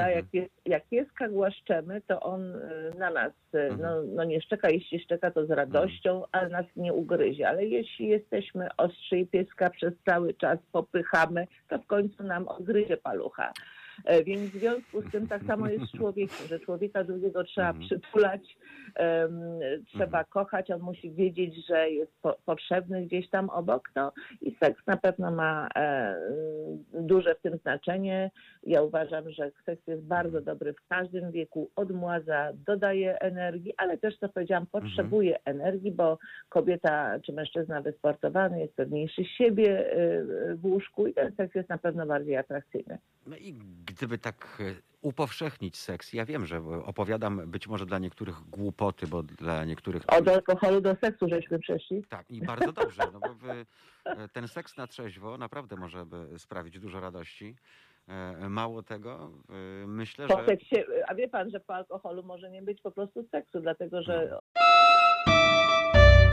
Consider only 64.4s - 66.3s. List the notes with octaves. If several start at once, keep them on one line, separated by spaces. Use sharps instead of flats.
F5 E6
D#4 E5 D6
B1 F#2 D5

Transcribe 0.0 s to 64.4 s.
Mhm. Jak, pies, jak pieska głaszczemy, to on y, na nas y, no, no nie szczeka, jeśli szczeka to z radością, ale nas nie ugryzie. Ale jeśli jesteśmy ostrzy i pieska przez cały czas popychamy, to w końcu nam ogryzie palucha. E, Więc w związku z tym tak samo jest z człowiekiem, że człowieka drugiego trzeba Mhm. przytulać, em, trzeba kochać, on musi wiedzieć, że jest po, potrzebny gdzieś tam obok. No i seks na pewno ma e, duże w tym znaczenie. Ja uważam, że seks jest bardzo dobry w każdym wieku, odmładza, dodaje energii, ale też, co powiedziałam, potrzebuje energii, bo kobieta czy mężczyzna wysportowany jest pewniejszy siebie y, w łóżku i ten seks jest na pewno bardziej atrakcyjny. No i gdyby tak e, upowszechnić seks, ja wiem, że opowiadam być może dla niektórych głupoty, bo dla niektórych... Od alkoholu do seksu żeśmy przeszli. Tak, i bardzo dobrze, no bo wy, e, ten seks na trzeźwo naprawdę może by sprawić dużo radości. E, Mało tego, e, myślę, Po że... seksie, a wie pan, że po alkoholu może nie być po prostu seksu, dlatego że No.